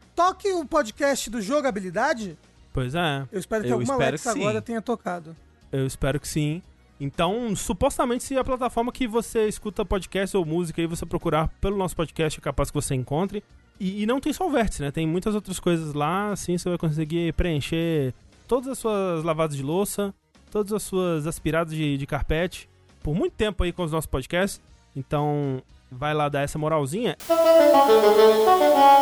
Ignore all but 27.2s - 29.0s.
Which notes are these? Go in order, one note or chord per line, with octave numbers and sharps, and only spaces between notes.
E4
E4
D4
C#4
A3
G#3
A3
F#4
D4
C#4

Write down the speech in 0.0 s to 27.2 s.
toque o podcast do Jogabilidade? Pois é, Eu espero que Eu alguma espero Alexa que agora tenha tocado. eu espero que sim. Então, supostamente, se a plataforma que você escuta podcast ou música aí você procurar pelo nosso podcast, é capaz que você encontre. E, e não tem só o vértice, né? Tem muitas outras coisas lá, assim você vai conseguir preencher todas as suas lavadas de louça, todas as suas aspiradas de, de carpete, por muito tempo aí com os nossos podcasts. Então, vai lá dar essa moralzinha.